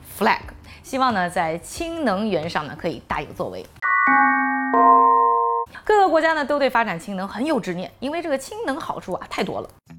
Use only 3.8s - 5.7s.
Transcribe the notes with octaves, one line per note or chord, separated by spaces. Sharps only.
C#6 D6 F#6 A#6 B6
C4 G#5 D6 G6 A#6 C#7
A#4 F5 A#5 C6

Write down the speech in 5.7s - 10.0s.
各个国家呢都对发展氢能很有执念，因为这个氢能好处啊太多了。